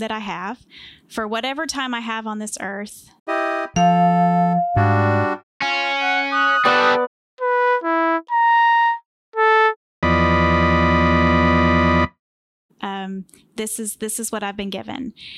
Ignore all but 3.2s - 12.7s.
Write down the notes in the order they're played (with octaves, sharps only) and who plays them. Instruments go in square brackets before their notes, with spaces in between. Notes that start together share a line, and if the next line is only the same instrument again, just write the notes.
[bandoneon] E4 G4 D#5
[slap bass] F3 [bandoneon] A4 [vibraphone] F5
[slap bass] G#2 [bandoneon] G3 D4 F#4
[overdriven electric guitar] C#4 [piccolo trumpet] F4
[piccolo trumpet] F#5
[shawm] D#6 [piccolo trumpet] F#6
[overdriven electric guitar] G3 A4 [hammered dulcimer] B3 D5 [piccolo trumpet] F#6
[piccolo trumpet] B4
E4
A#5
A4
[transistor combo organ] E2 F3 B3 D5 D#5 B5